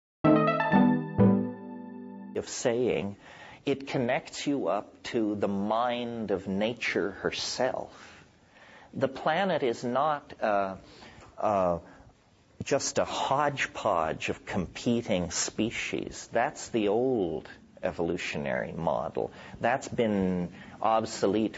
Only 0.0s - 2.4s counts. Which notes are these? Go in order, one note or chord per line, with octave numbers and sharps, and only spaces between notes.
D#3 A3 C4 E5
D#5
E5
A5
D#3 G3 B3 A5
A2 G3 B3